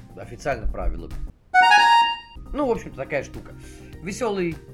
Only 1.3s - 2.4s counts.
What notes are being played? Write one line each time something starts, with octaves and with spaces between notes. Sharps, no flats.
F#5
A#5
G#5
A#5